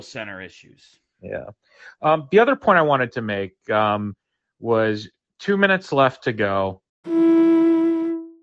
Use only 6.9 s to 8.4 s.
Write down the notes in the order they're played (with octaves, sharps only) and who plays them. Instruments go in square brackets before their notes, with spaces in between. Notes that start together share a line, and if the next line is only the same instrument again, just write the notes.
[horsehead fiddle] E4